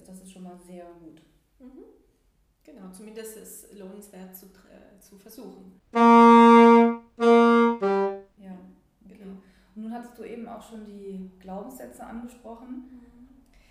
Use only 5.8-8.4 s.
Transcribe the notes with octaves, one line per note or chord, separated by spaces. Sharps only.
A#3
A#3
G3